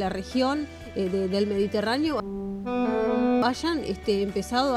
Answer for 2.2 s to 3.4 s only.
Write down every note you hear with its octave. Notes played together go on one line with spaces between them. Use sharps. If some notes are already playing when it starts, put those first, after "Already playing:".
Already playing: G3
B3
A3
B3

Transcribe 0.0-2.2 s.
la región eh, del Mediterráneo